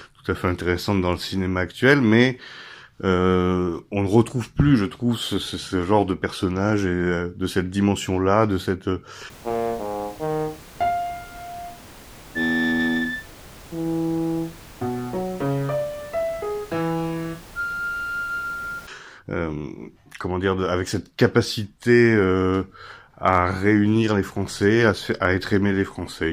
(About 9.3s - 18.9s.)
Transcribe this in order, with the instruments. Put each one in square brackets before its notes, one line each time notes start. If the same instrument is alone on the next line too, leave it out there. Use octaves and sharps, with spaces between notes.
[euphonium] A#2
G#2
D#3
[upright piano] F5
[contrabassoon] E2 [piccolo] A6
[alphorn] E3
[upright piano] B2
F#3
C#3
D5
E5
G#4
[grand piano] E3
[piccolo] F6